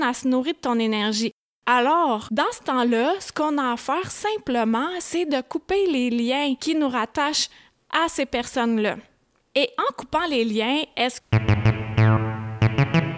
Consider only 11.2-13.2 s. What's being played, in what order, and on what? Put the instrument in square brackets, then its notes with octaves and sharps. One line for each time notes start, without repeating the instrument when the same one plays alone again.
[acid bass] A2
G#2
A2
A2
A2
C#3
E3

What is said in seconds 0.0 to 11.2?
a se nourri de ton énergie. Alors, dans ce temps-là, ce qu'on a à faire simplement, c'est de couper les liens qui nous rattachent à ces personnes-là. Et en coupant les liens, est-ce